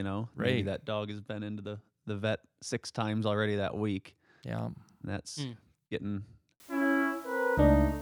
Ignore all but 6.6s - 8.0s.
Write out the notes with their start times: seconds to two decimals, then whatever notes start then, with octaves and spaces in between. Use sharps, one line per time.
6.71 C#4 E4
7.26 C4 A#4 B4
7.57 C#2 A3 D4 D#4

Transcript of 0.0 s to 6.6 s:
You know, maybe Right. that dog has been into the the vet six times already that week. Yeah, And that's Mm. getting